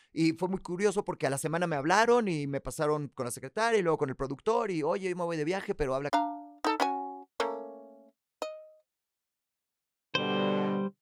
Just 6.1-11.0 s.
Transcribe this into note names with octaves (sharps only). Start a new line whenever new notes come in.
D4 F5 A#5
D#4 A4
C#4 F#4 G#5
A3 A#3 C#4
D#5
B2 D3 G3 C5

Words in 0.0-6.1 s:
Y fue muy curioso porque a la semana me hablaron y me pasaron con la secretaria y luego con el productor y, oye, yo me voy de viaje, pero habla